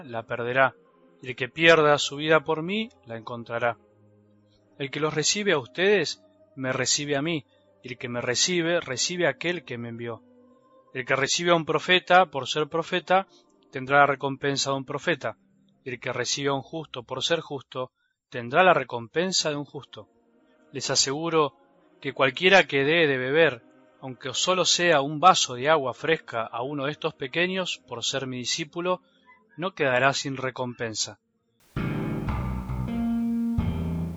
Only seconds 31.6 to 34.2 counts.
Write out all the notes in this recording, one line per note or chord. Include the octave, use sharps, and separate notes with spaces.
A1 B2 D3 G3
D1 B1
B1
A#3
E2 G3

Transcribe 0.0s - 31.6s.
la perderá. El que pierda su vida por mí, la encontrará. El que los recibe a ustedes, me recibe a mí. El que me recibe, recibe a aquel que me envió. El que recibe a un profeta por ser profeta, tendrá la recompensa de un profeta, y el que recibe a un justo por ser justo, tendrá la recompensa de un justo. Les aseguro que cualquiera que dé de beber, aunque solo sea un vaso de agua fresca a uno de estos pequeños, por ser mi discípulo, no quedará sin recompensa.